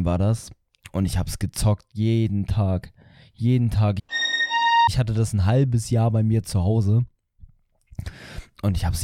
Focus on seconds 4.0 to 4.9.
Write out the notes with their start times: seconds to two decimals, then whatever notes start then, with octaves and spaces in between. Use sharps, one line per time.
4.13 A#6
4.52 A#5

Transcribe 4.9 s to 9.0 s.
Ich hatte das ein halbes Jahr bei mir zu Hause. Und ich hab's